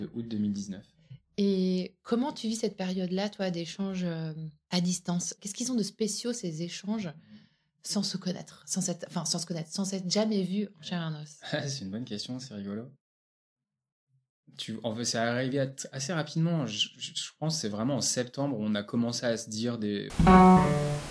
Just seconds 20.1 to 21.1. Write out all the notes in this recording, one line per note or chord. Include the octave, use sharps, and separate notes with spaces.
E3
F#3
D3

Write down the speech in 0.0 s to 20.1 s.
De août 2019. Et comment tu vis cette période-là, toi, d'échanges euh, à distance? Qu'est-ce qu'ils ont de spéciaux ces échanges sans se connaître, sans être, enfin sans se connaître, sans s'être jamais vu en chair et os? C'est une bonne question, c'est rigolo tu, en fait, c'est arrivé assez rapidement. Je, je, pense c'est vraiment en septembre où on a commencé à se dire des,